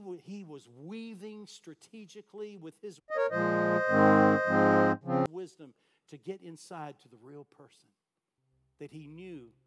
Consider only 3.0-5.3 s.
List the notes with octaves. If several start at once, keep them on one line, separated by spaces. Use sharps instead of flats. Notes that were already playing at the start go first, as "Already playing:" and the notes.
D#5
A#4 C#5
A#2 F3 G#3 C5 D#5
G#2 D#3 G#3 C4
G#2 F3 G#3 C4
C#3 F3 C4